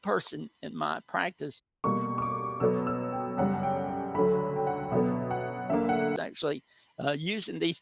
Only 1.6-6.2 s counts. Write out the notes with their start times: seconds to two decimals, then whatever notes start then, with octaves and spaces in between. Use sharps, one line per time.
1.84 B2 G3 A#3 C#6
2.18 C#6
2.22 D6
2.60 B2 F#3 B3 E6
2.87 E6
3.13 G5
3.38 F#2 C#3 G3 F#5
3.54 F#5
3.63 G5
3.89 G5
4.14 D2 D3 F#3 B5
4.56 G5
4.67 F#5
4.92 B2 F#3 B3 E5
5.31 F#5
5.70 D2 D3 A#3 E5
5.89 F#5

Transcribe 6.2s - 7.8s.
actually uh, using these